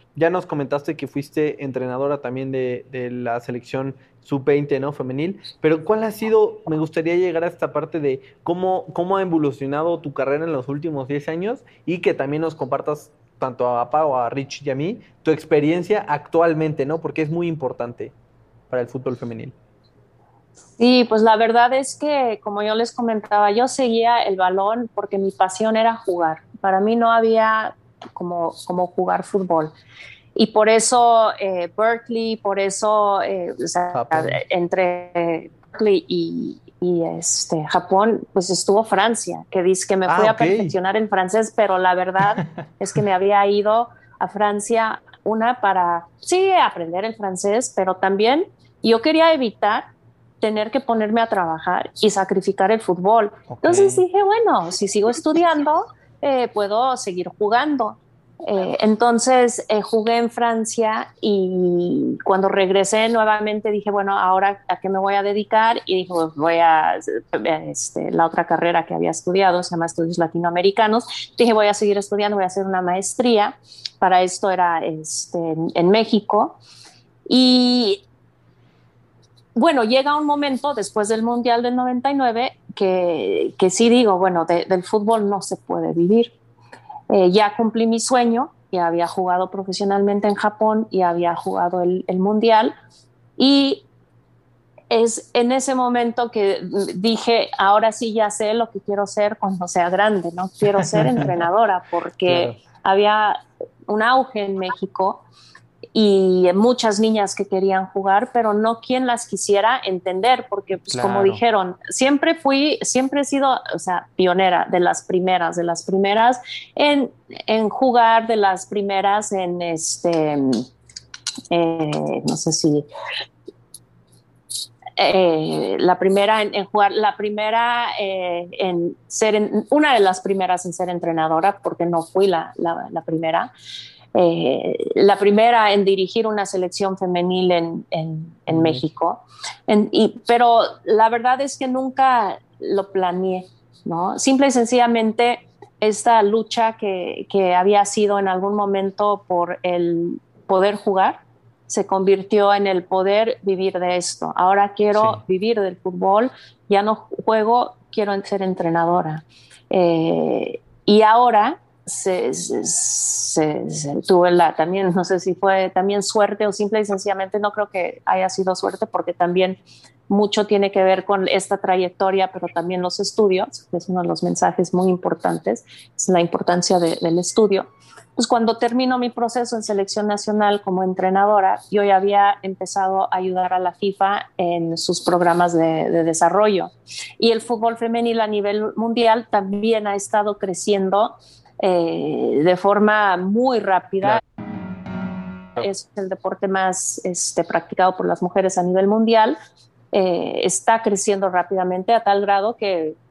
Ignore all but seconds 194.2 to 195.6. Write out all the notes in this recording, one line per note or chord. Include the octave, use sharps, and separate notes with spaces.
F2 G#2
F#2
F#2
F2
F#2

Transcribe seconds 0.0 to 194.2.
Ya nos comentaste que fuiste entrenadora también de, de la selección sub-20, ¿no? Femenil. Pero ¿cuál ha sido, me gustaría llegar a esta parte de cómo, cómo ha evolucionado tu carrera en los últimos 10 años y que también nos compartas tanto a Pau, a Rich y a mí, tu experiencia actualmente, ¿no? Porque es muy importante para el fútbol femenil. Sí, pues la verdad es que, como yo les comentaba, yo seguía el balón porque mi pasión era jugar. Para mí no había como, como jugar fútbol. Y por eso eh, Berkeley, por eso eh, o sea, Japón. entre Berkeley y, y, este, Japón, pues estuvo Francia, que dice que me fui Ah, a ok. perfeccionar en francés, pero la verdad es que me había ido a Francia una para, sí, aprender el francés, pero también yo quería evitar tener que ponerme a trabajar y sacrificar el fútbol. Entonces dije, bueno, si sigo estudiando, eh, puedo seguir jugando. Eh, entonces eh, jugué en Francia y cuando regresé nuevamente dije, bueno, ahora a qué me voy a dedicar y dije, pues voy a, este, la otra carrera que había estudiado, se llama Estudios Latinoamericanos, dije, voy a seguir estudiando, voy a hacer una maestría, para esto era este, en, en México. Y bueno, llega un momento después del Mundial del 99 que, que sí digo, bueno, de, del fútbol no se puede vivir. Eh, ya cumplí mi sueño, ya había jugado profesionalmente en Japón y había jugado el, el Mundial. Y es en ese momento que dije, ahora sí ya sé lo que quiero ser cuando sea grande, ¿no? Quiero ser entrenadora porque Claro. había un auge en México y muchas niñas que querían jugar, pero no quien las quisiera entender, porque pues, como dijeron, siempre fui, siempre he sido, o sea, pionera de las primeras, de las primeras en, en jugar, de las primeras en este, eh, no sé si eh, la primera en, en jugar, la primera eh, en ser, en, una de las primeras en ser entrenadora, porque no fui la, la, la primera. Eh, la primera en dirigir una selección femenil en, en, en. México. En, y, pero la verdad es que nunca lo planeé, ¿no? Simple y sencillamente esta lucha que, que había sido en algún momento por el poder jugar se convirtió en el poder vivir de esto. Ahora quiero Sí. vivir del fútbol, ya no juego, quiero ser entrenadora. Eh, y ahora se, se- se- se- tuve la también, no sé si fue también suerte o simple y sencillamente no creo que haya sido suerte porque también mucho tiene que ver con esta trayectoria, pero también los estudios, que es uno de los mensajes muy importantes, es la importancia de- del estudio. Pues cuando termino mi proceso en selección nacional como entrenadora, yo ya había empezado a ayudar a la FIFA en sus programas de, de desarrollo. Y el fútbol femenil a nivel mundial también ha estado creciendo eh, de forma muy rápida.